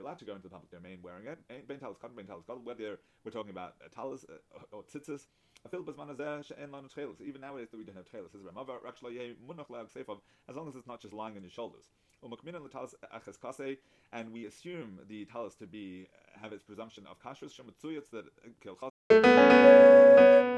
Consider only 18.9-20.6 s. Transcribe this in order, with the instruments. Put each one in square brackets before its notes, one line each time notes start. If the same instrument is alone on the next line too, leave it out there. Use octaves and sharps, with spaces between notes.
[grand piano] A3
B3
C#4
B3
[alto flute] C#5
[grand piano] B3